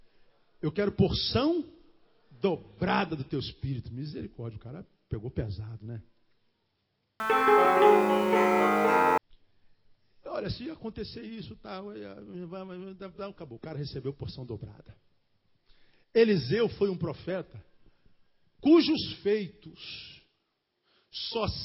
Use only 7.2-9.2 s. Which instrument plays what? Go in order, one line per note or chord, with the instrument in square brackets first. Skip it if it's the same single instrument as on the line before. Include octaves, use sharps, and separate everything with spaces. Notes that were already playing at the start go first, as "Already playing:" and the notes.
Already playing: [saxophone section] A3
[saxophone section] C4 [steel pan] A4
[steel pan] G#4
[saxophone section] F#3
[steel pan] F#4
G4
[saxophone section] G#2 [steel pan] G#4
[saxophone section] F#3
[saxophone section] G#2 [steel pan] A4
[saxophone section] D#3
[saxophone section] F2 [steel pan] A4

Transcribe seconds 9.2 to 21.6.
Olha, se acontecer isso, tá, acabou. O cara recebeu porção dobrada. Eliseu foi um profeta cujos feitos só